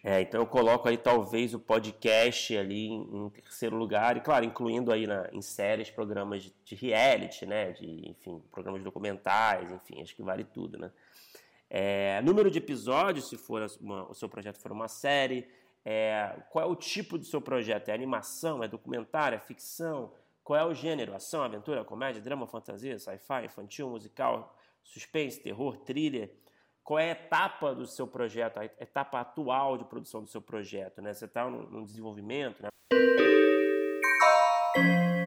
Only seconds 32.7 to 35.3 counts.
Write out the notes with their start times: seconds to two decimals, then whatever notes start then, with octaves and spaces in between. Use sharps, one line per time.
32.91 C4 A#4 B4
33.17 D#4 G4 A4 C#5
34.02 C6 G6 A#6 C#7 D7
34.20 D#5 F5 A#5 B5 C#6 E6
34.74 F3 C#4 C5 B6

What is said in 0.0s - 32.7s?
É, então eu coloco aí talvez o podcast ali em, em terceiro lugar, e claro, incluindo aí na, em séries, programas de, de, reality, né? De, enfim, programas documentais, enfim, acho que vale tudo, né? É, número de episódios, se for uma, o seu projeto for uma série, é, qual é o tipo do seu projeto? É animação, é documentário, é ficção? Qual é o gênero? Ação, aventura, comédia, drama, fantasia, sci-fi, infantil, musical, suspense, terror, thriller? Qual é a etapa do seu projeto, a etapa atual de produção do seu projeto. Né? Você está no, desenvolvimento, né?